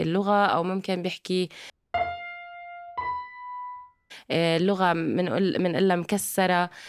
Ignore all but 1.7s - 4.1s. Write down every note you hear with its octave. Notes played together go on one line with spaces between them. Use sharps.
F5
B5